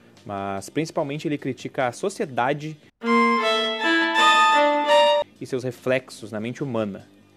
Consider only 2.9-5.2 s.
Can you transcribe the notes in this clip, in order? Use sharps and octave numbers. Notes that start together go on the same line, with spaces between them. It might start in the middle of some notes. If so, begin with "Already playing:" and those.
A#3 C6
A4 E5
E4 A5
D#5 A5
D4
D5 A#5